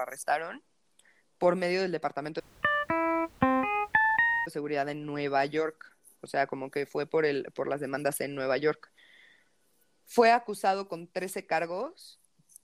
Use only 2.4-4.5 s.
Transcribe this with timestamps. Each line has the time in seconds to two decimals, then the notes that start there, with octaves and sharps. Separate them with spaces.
2.65 D5
2.90 E4
3.42 C4
3.63 G#4
3.95 A5
4.19 A#5